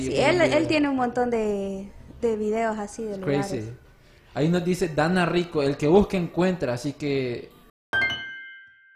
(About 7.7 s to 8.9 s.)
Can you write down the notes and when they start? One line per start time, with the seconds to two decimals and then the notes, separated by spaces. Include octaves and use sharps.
7.93 G6
8.01 C7
8.10 F#7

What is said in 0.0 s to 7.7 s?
Sí, él tiene un montón de, de videos así de lugares. Crazy. Ahí nos dice Dana Rico, el que busca encuentra, así que